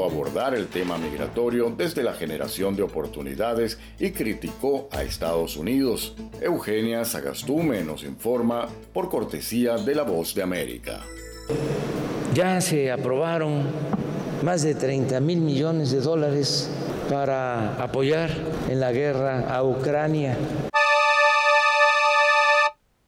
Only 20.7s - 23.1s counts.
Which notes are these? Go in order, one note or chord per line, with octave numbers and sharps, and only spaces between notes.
D5 A5 D#6